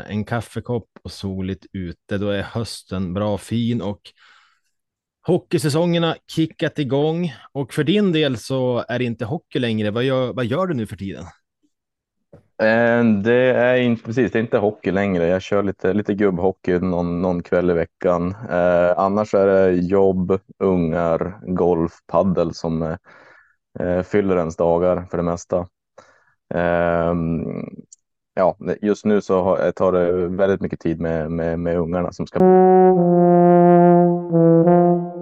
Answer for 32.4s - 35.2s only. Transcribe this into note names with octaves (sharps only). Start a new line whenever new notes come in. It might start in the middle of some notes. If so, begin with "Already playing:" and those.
Already playing: F#3
F3
E3
F3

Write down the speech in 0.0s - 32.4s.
En kaffekopp och soligt ute. Då är hösten bra fin och Hockeysäsongerna kickat igång och för din del så är det inte hockey längre. Vad gör, vad gör du nu för tiden? Eh, det är inte precis, det är inte hockey längre. Jag kör lite, lite gubbhockey någon, någon kväll i veckan. Eh, annars är det jobb, ungar, golf, paddel som eh, fyller ens dagar för det mesta. Eh, ja, just nu så tar det väldigt mycket tid med, med, med ungarna som ska